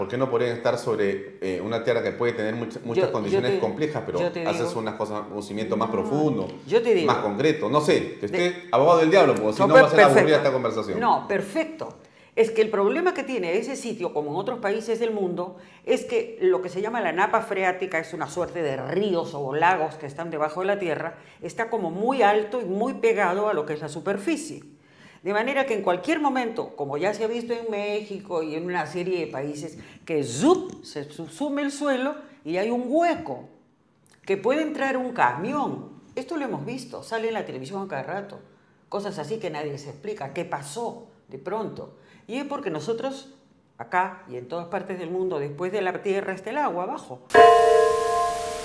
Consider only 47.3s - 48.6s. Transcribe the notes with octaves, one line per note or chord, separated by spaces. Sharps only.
A4 A#4 D#5 F5 C6 G#6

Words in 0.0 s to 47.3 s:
¿Por qué no podrían estar sobre eh, una tierra que puede tener mucha- muchas yo condiciones te- complejas, pero haces digo- unas cosas, un cimiento más profundo, yo te digo- más concreto? No sé, que esté abogado del diablo, porque si no va a ser aburrida esta conversación. No, perfecto. Es que el problema que tiene ese sitio, como en otros países del mundo, es que lo que se llama la napa freática es una suerte de ríos o lagos que están debajo de la tierra, está como muy alto y muy pegado a lo que es la superficie. De manera que en cualquier momento, como ya se ha visto en México y en una serie de países, que zup, se subsume el suelo y hay un hueco que puede entrar un camión. Esto lo hemos visto, sale en la televisión a cada rato. Cosas así que nadie se explica. ¿Qué pasó de pronto? Y es porque nosotros, acá y en todas partes del mundo, después de la tierra está el agua abajo,